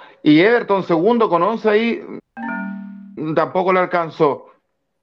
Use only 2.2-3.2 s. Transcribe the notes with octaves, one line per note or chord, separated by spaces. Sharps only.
A#3
C#4
G3